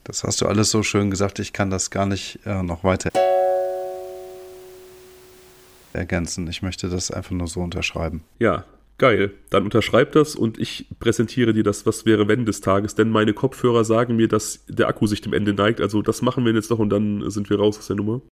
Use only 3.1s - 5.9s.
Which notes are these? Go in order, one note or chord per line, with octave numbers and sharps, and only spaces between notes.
F#4 C#5 E5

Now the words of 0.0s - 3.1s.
Das hast du alles so schön gesagt, ich kann das gar nicht äh, noch weiter